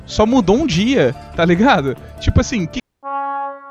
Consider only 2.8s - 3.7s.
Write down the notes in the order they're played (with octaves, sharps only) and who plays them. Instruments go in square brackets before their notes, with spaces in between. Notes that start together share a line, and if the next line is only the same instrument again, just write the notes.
[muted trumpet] C#4